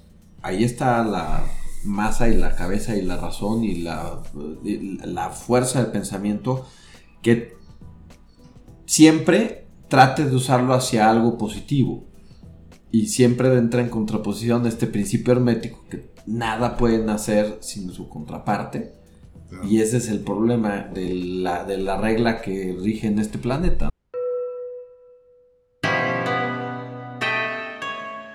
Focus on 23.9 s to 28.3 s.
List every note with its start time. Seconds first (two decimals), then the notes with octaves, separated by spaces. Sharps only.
24.14 B4
25.83 B2 F3 G3 C#4 E4 G4
26.26 B3
27.21 A3 A4 D#5 E5 G5
27.82 C#5